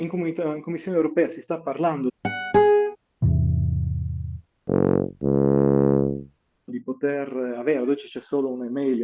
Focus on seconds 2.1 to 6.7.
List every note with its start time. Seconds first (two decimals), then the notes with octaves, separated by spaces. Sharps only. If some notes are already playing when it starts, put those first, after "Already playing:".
2.25 F#5
2.54 G#4
3.22 E2 G#2 C3 E3
4.68 F#1
5.22 C#2